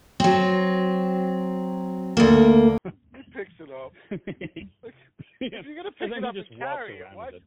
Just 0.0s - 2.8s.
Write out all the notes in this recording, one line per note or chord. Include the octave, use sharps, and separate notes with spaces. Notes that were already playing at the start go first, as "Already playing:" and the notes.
F#3 C4
D2 A#3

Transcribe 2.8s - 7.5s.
He picks it up. If you're gonna pick And it up and carry it, why with it.